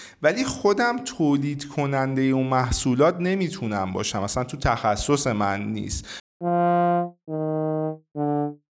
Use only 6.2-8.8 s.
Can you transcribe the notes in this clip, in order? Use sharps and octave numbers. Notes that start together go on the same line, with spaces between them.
F3
D#3
D3